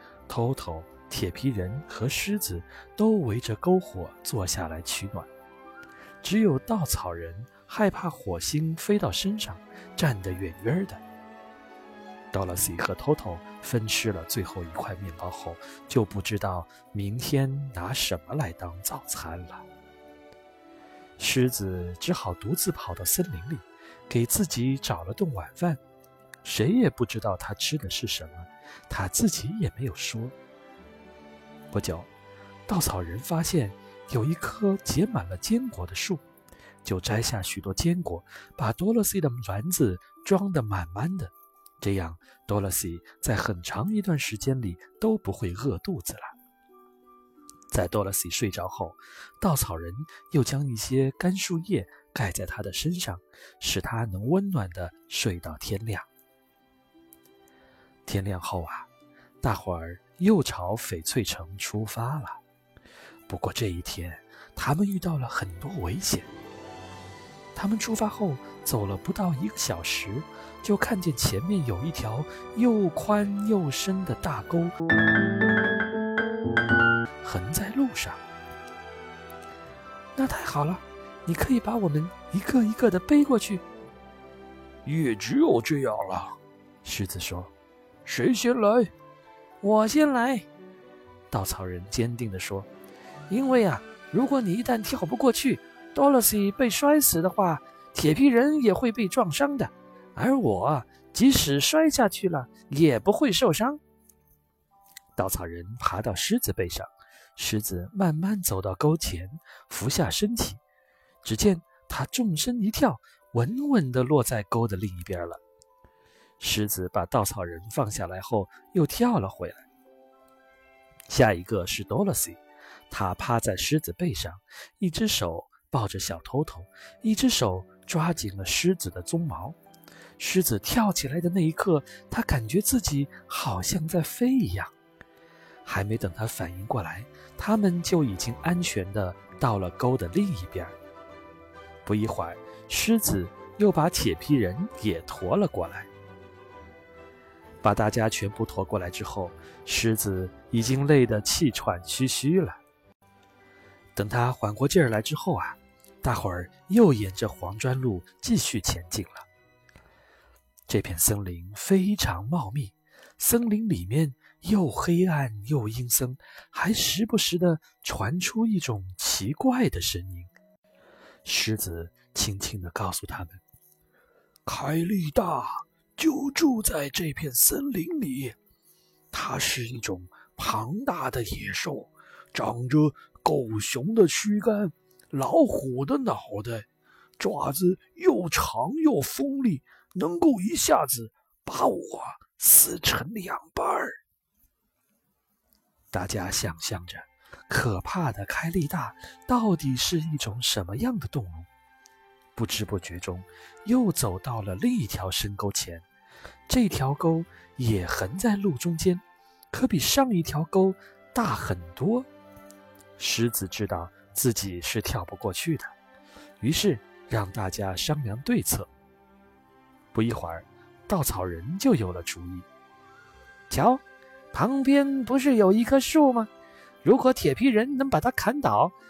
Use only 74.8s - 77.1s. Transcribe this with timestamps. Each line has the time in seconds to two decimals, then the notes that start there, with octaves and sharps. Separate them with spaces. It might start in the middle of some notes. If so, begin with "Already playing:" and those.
Already playing: E3
74.90 A2 A6
74.98 G#6
75.07 A6
75.15 G3 G6
75.41 A3 A6
75.49 G#6
75.57 G6
75.64 G#6
75.67 A3
75.80 G6
75.93 A3
76.18 A#3 G6
76.44 A#2
76.57 G6
76.69 A#2 F#6
76.79 F6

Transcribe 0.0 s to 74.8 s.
Toto、铁皮人和狮子都围着篝火坐下来取暖，只有稻草人害怕火星飞到身上，站得远远的。Dorothy 和 Toto 分吃了最后一块面包后，就不知道明天拿什么来当早餐了。狮子只好独自跑到森林里，给自己找了顿晚饭。谁也不知道他吃的是什么，他自己也没有说。不久，稻草人发现有一棵结满了坚果的树，就摘下许多坚果，把多萝西的篮子装得满满的。这样，多萝西在很长一段时间里都不会饿肚子了。在多萝西睡着后，稻草人又将一些干树叶盖在他的身上，使他能温暖地睡到天亮。天亮后啊，大伙儿又朝翡翠城出发了。不过这一天，他们遇到了很多危险。他们出发后走了不到一个小时，就看见前面有一条又宽又深的大沟